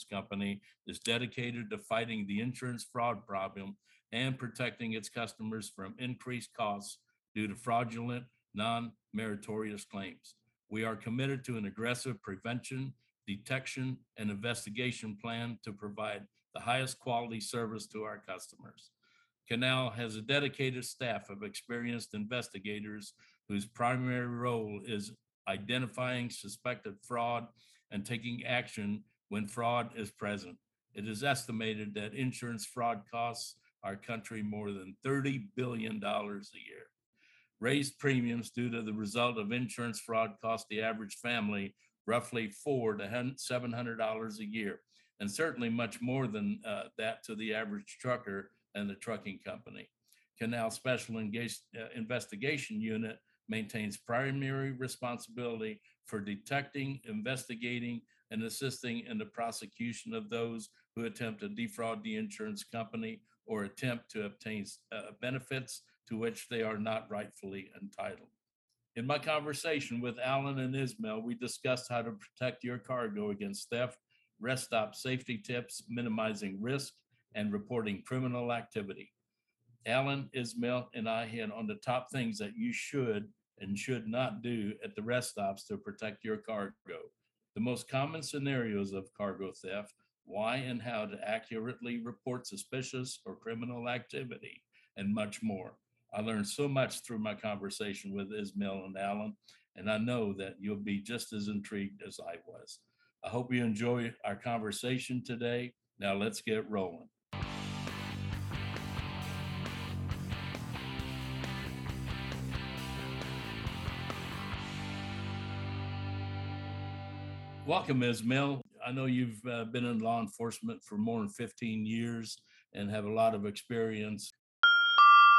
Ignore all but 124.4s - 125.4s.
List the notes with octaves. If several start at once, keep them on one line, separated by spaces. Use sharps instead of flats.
F6
D6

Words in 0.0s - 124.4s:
Company is dedicated to fighting the insurance fraud problem and protecting its customers from increased costs due to fraudulent non-meritorious claims. We are committed to an aggressive prevention, detection, and investigation plan to provide the highest quality service to our customers. Canal has a dedicated staff of experienced investigators whose primary role is identifying suspected fraud and taking action when fraud is present. It is estimated that insurance fraud costs our country more than $30 billion a year. Raised premiums due to the result of insurance fraud cost the average family roughly four to seven hundred dollars a year, and certainly much more than uh, that to the average trucker and the trucking company. Canal Special Engage, uh, Investigation Unit maintains primary responsibility for detecting, investigating, and assisting in the prosecution of those who attempt to defraud the insurance company or attempt to obtain uh, benefits to which they are not rightfully entitled. In my conversation with Alan and Ismael, we discussed how to protect your cargo against theft, rest stop safety tips, minimizing risk, and reporting criminal activity. Alan, Ismael, and I hit on the top things that you should and should not do at the rest stops to protect your cargo. The most common scenarios of cargo theft, why and how to accurately report suspicious or criminal activity, and much more. I learned so much through my conversation with Ismael and Alan, and I know that you'll be just as intrigued as I was. I hope you enjoy our conversation today. Now let's get rolling. Welcome, Ismael. I know you've uh, been in law enforcement for more than 15 years and have a lot of experience.